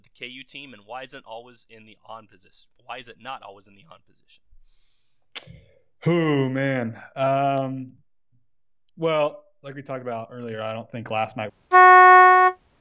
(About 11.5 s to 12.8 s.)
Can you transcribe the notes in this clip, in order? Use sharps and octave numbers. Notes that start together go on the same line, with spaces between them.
F#4